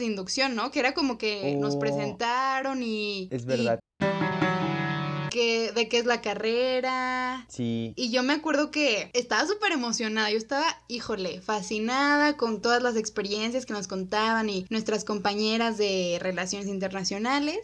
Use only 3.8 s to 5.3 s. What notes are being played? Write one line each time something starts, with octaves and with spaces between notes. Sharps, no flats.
E3 G3
F#3
E3
F#3
D3 E3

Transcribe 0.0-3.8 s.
de inducción, ¿no? Que era como que nos oh. presentaron y, es verdad.